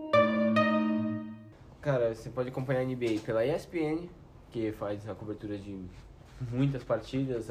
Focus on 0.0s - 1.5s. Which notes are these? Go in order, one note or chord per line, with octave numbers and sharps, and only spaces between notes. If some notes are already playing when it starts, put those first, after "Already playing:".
Already playing: D#4
A2 D5
D#4 D#5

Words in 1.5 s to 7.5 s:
Cara, você pode acompanhar a NBA pela ESPN, que faz a cobertura de muitas partidas.